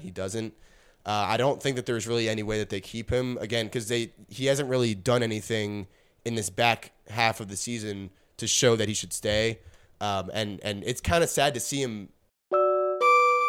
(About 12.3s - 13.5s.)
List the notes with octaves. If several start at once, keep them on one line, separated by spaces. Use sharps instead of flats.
F#4 D5 E6
B4 D6